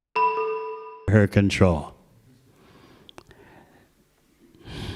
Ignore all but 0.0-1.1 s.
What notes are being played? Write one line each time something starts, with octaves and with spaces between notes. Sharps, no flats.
A4 B5
A4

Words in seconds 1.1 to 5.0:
her control.